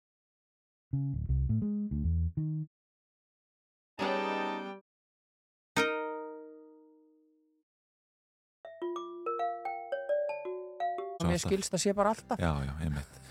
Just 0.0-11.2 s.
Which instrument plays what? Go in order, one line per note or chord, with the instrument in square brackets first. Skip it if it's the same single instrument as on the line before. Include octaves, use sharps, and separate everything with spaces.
[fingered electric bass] C#3
D1
C2
A2
G#3
D2
E2
D#3
[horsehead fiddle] G3 G5 [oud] B3 C#4 G#4 [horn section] D#4 A5
[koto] D#4 A#4 D#5
[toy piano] E5
F4
D6
A#4
F5
G5
C#5
D5
A5
F#4
F5
G4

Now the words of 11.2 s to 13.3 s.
að mér skilst að sé bara alltaf. Já, já, einmitt.